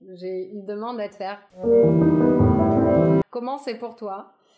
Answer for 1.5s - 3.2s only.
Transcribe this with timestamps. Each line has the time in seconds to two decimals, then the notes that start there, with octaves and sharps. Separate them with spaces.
1.54 F#3
1.63 G3 A#3
1.83 E3
2.01 D#4
2.20 B3
2.39 A2
2.59 E4
2.77 G3 C4
2.96 E3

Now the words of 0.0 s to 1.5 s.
j'ai une demande à te faire.